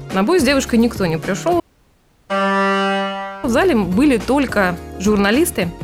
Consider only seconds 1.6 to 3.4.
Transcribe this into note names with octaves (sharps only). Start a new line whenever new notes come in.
G3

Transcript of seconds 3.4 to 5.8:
В зале были только журналисты